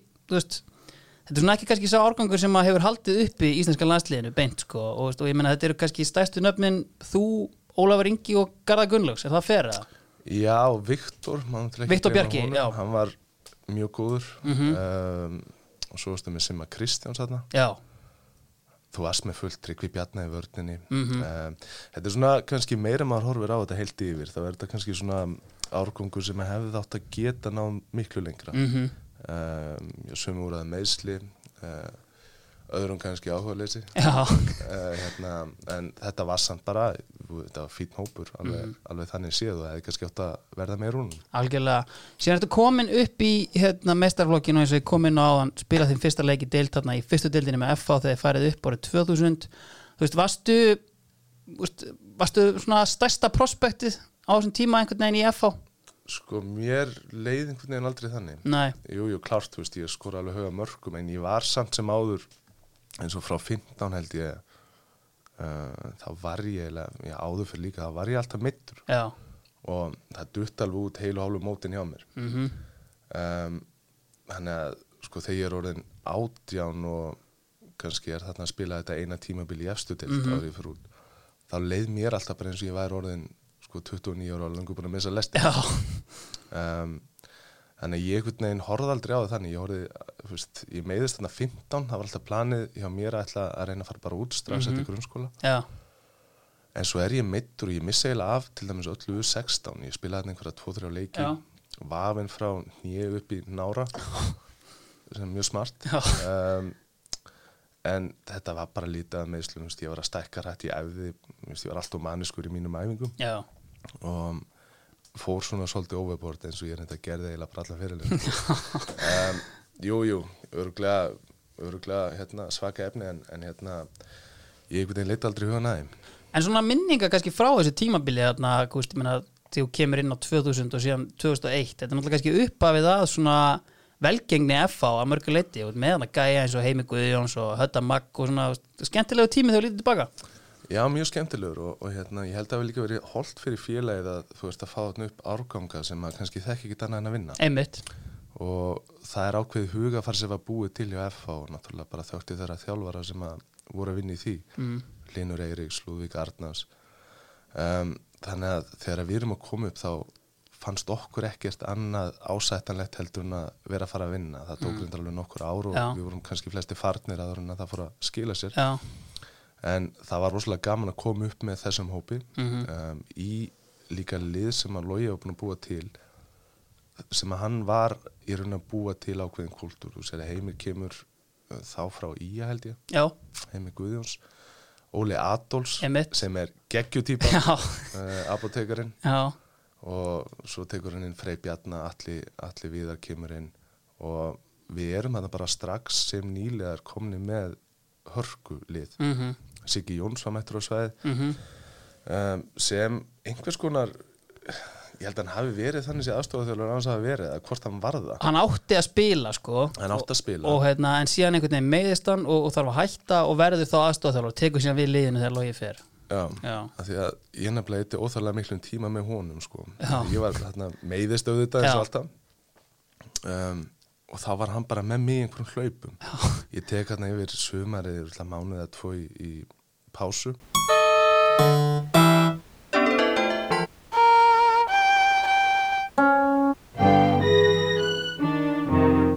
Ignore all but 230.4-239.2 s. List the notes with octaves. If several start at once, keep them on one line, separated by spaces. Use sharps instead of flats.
C#6
A4 D#5
D3
E3 G3 D4 E5
B3 C#4 D4 G4 D5
A4 C5
E4 A4 B4 D#5 E5
A3 F4 C5 G5
E5
E3 F3 F4 A5 C6 B6
A#4
G5
G5
C#4
G1 G2 D3 B3 F5 G5
E3 G#4 B4 A#6
F#6
D#3 D4
F2 C3 D#3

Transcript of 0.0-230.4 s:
veist, þetta er svona ekki kannski sá árgangur sem að hefur haldið upp í íslenska landsliðinu beint, sko, og, og ég meina þetta eru kannski stæstu nöfnin þú, Ólafur Ingi og Garða Gunnlaugs, er það fer? Já, Viktor Viktor Bjarki, já. Mhm. hann var mjög góður. Um, og svo varstu með Simma Kristjáns þarna. Já, þú varst með fullt Tryggvi Bjarni í vördninni Mhm. um, þetta er svona kannski meira maður horfir á þetta heilt yfir þá er þetta kannski svona árgangur sem hefði þátt að geta ná miklu lengra. Mhm, um, já, sömu voru það meðsli uh, öðrum kannski áhuga já, uh, hérna, en þetta var samt bara þetta var fýtn hópur alveg, Mhm. alveg þannig séð og hefði kannski átt að verða meir hún algjörlega. Síðan ertu komin upp í hérna, mestarflokkinu eins og ég kom inn á áðan spila þinn fyrsta leiki deilt þarna í fyrstu deildinni með FH þegar þið farið upp árið 2000 þú veist, varstu veist, varstu svona stærsta prospektið á þessum tíma einhvern veginn í FH? sko mér leið einhvern veginn aldrei þannig. Nei, jú, jú, klárt, þú veist, ég skor alveg höga mörgum en ég var samt sem áður eins og frá 15 held ég uh, þá var ég já, áður fyrir líka, þá var ég alltaf mittur já. Og það dutt alveg út heilu hálfu mótin hjá mér. Mm um, þannig að sko þegar ég er orðin átján og kannski er þarna að spila þetta eina tímabil í efstu til Mhm. árið fyrir út þá leið mér alltaf bara eins og ég væri orðin sko 29 ára og lengur búin að missa lesti Já, um, þannig ég einhvern veginn horfði aldrei á það þannig. Ég horfði, veist, ég meiðist þarna 15, það var alltaf planið hjá mér að að reyna að fara bara út strax eftir grunnskóla. Já, en svo er ég meittur og ég missa eiginlega af til dæmis öllu 16, ég spilaði einhverja 2-3 leiki, Já. vafinn frá nýju upp í nára sem er mjög smart. Um, en þetta var bara lítið að meðslum, ég var að stækka rætt í æfði, ég var alltaf maniskur í mínum æfingum. Já. Og fór svona svolítið overboard eins og ég reynda að gerði eiginlega bara alla fyrirlega um, Jú, jú, öruglega, öruglega hérna, svaka efni en, en hérna ég einhvern veginn leita aldrei hugan aðeim En svona minninga kannski frá þessu tímabili þarna, veist, ég meina, þegar þú kemur inn á 2000 og síðan 2001, þetta er náttúrulega kannski uppafið að svona velgengni FH að mörgu leiti og með hann að gæja eins og Heimi Guðjóns og Hötta Magg og svona skemmtilegu tími þegar þú lítið tilbaka Já, mjög skemmtilegur og, og hérna, ég held að það við líka verið holdt fyrir félagið að þú veist að fá þarna upp árganga sem að kannski þekki ekki annað en að vinna. Einmitt, og það er ákveðið hugafar sem var búið til hjá FH og náttúrulega bara þjótti þeirra þjálfara sem að voru að vinna í því. Mm. Linur Eiríks, Lúðvík Arnars. Um, þannig að þegar við erum að koma upp þá fannst okkur ekkert annað ásættanlegt heldur en að vera að fara að vinna. Það tók mm. alveg nokkur ár og Já. við vorum kannski flesti farnir að, að það fór að skila sér. Já, en það var rosalega gaman að koma upp með þessum hópi. Mhm. um, í líka lið sem að Lógi var búin að búa til sem að hann var í raun að búa til ákveðin kultúr þú sér að Heimir kemur uh, þá frá Ía held ég. Já, Heimir Guðjóns. Óli Adolfs Einmitt. sem er geggjutýpa uh, apotekarinn já, og svo tekur hann inn Frey Bjarna allir, allir viðar kemur inn. Og við erum þarna bara strax sem nýlegar komni með hörku lið. Mhm, Siggi Jóns var mættur á sveið mhm, um, sem einhvers konar ég held að hann hafi verið þannig sem aðstofað hans hafi verið, eða hvort hann varða hann átti að spila sko Hann átti að spila. og, og hérna, en síðan einhvern veginn meiðist hann og, og þarf að hætta og verður þá aðstofþjálfur og tekur síðan við liðinu þegar logi fer Já, Já. af því að ég nefnilega eitthvað óþarlega miklum tíma með honum sko. Já. ég var hérna, meiðist auðvitað eins og alltaf um, og þá var hann bara með mig einhverjum hlaupum Já. ég tek hérna yfir sumarið yfir mánuð eða tvo í, í pásu.